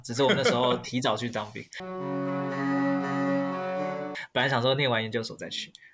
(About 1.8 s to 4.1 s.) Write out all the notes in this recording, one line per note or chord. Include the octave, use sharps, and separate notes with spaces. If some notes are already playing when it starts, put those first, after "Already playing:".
Already playing: F#3
C#3
F#3
C#3
F#3
C#3
F#3
F#3
D3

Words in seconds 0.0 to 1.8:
只是我那时候提早去当兵，